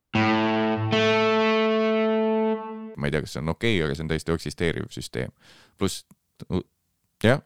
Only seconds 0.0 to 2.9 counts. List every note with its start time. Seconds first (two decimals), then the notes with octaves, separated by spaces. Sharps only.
0.15 A2
0.92 A3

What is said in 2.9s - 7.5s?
ma ei tea, kas see on okei okay,, aga see on täiesti eksisteeriv süsteem. pluss jah,